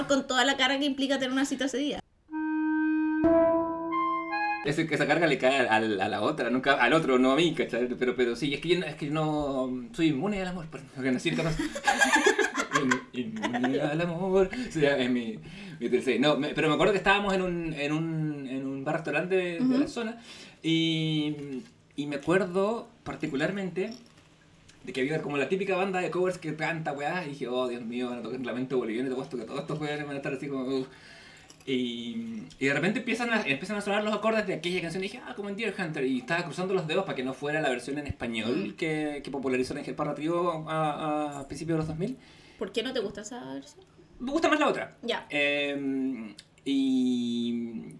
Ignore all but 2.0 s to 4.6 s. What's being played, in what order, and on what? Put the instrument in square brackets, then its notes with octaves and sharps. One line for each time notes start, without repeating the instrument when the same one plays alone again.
[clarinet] D#4
[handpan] E4
[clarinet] C6
G#5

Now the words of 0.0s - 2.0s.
amor con toda la cara que implica tener una cita ese día.